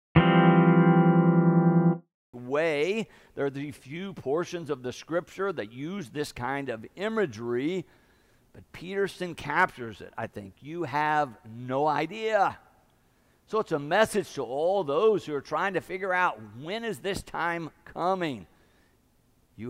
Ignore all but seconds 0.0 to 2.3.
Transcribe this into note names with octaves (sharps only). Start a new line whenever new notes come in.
E3 F3 G3 C4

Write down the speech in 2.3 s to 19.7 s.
way. There are the few portions of the scripture that use this kind of imagery, but Peterson captures it, I think. You have no idea. So it's a message to all those who are trying to figure out when is this time coming. You